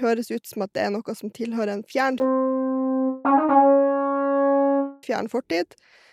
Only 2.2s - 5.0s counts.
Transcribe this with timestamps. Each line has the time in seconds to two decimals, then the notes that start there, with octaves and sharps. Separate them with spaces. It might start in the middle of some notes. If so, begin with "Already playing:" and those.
Already playing: C4
3.25 C#4
3.37 D#4
3.49 C#4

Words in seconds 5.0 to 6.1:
fjern fortid.